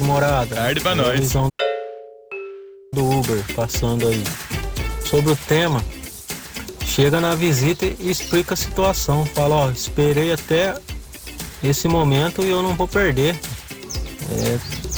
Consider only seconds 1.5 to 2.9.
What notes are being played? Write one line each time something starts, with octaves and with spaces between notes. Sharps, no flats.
G#4 A4 C5 C#5 D#5 F5
G4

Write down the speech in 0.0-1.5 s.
morada. Tarde pra É nós. Visão